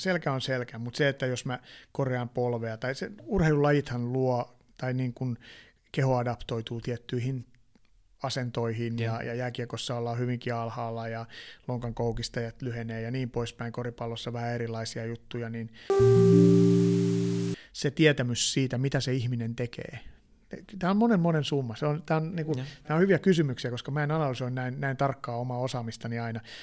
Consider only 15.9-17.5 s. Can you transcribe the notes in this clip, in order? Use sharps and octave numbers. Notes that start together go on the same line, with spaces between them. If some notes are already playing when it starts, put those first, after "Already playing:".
Already playing: G4
A#2
F3
D4
F3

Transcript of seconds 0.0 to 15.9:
Selkä on selkä, mutta se, että jos mä korjaan polvea, tai se urheilulajithan luo, tai niin kuin keho adaptoituu tiettyihin asentoihin ja, ja jääkiekossa ollaan hyvinkin alhaalla ja lonkan koukistajat lyhenee ja niin poispäin, koripallossa vähän erilaisia juttuja, niin